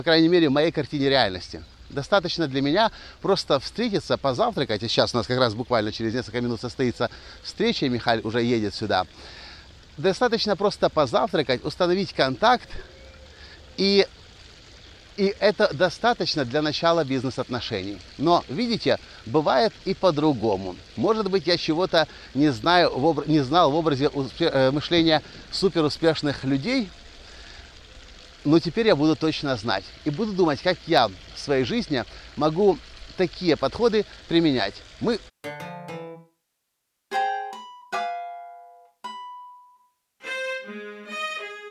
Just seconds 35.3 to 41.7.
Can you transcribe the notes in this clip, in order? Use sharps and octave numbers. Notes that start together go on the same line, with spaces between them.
D3
F3
E3
G#4 C5 G5 A#5
B5
B4 F5 G#5 D6
B5
C5
G#3
D#5
G#4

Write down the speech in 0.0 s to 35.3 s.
крайней мере, в моей картине реальности. Достаточно для меня просто встретиться, позавтракать. И сейчас у нас как раз буквально через несколько минут состоится встреча, и Михаил уже едет сюда. Достаточно просто позавтракать, установить контакт и и это достаточно для начала бизнес-отношений. Но, видите, бывает и по-другому. Может быть, я чего-то не, знаю, не знал в образе э, мышления суперуспешных людей, но теперь я буду точно знать. И буду думать, как я в своей жизни могу такие подходы применять. Мы